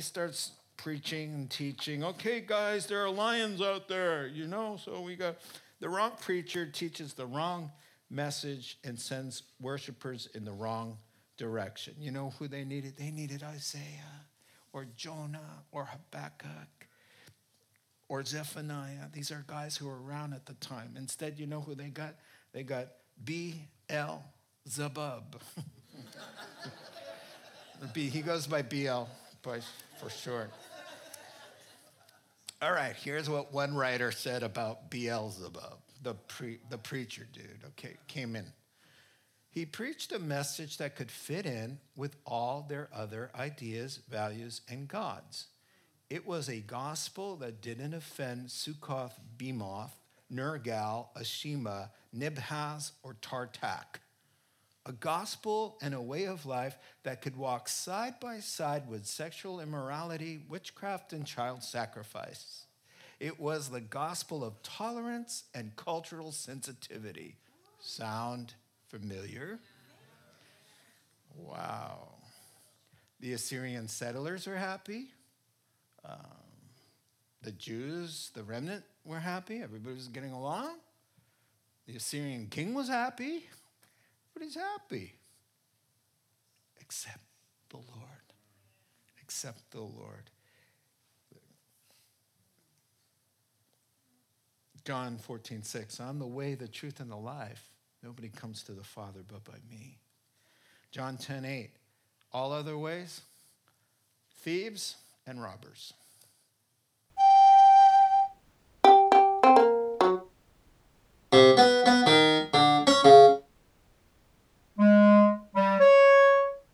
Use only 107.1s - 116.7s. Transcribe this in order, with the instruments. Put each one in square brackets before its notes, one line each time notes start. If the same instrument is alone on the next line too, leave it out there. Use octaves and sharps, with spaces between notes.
[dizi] G5
[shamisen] G4
G4
C4
A#3
F#3
[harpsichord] C3
B3
B3
D#3
D3
C#4
C#3
[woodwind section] G#3
G3
C#5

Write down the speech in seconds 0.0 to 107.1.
starts preaching and teaching. Okay, guys, there are lions out there, you know? So we got the wrong preacher teaches the wrong message and sends worshipers in the wrong direction. You know who they needed? They needed Isaiah or Jonah or Habakkuk or Zephaniah. These are guys who were around at the time. Instead, you know who they got? They got B. L. Zabub. B, he goes by BL for short. All right, here's what one writer said about Beelzebub, the, pre, the preacher dude, okay, came in. He preached a message that could fit in with all their other ideas, values, and gods. It was a gospel that didn't offend Succoth, Benoth, Nergal, Ashima, Nibhaz, or Tartak. A gospel and a way of life that could walk side by side with sexual immorality, witchcraft, and child sacrifice. It was the gospel of tolerance and cultural sensitivity. Sound familiar? Wow. The Assyrian settlers were happy. Um, the Jews, the remnant, were happy. Everybody was getting along. The Assyrian king was happy. Everybody's happy. Except the Lord. Except the Lord. John 14, 6. I'm the way, the truth, and the life. Nobody comes to the Father but by me. John 10, 8. All other ways, thieves and robbers.